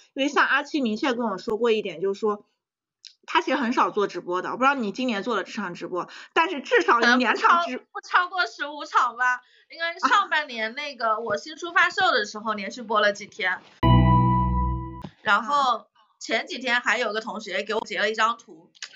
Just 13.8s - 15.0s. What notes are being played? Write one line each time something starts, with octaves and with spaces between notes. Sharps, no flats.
B1 E3 B5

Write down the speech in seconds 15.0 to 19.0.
然后前几天还有个同学给我截了一张图，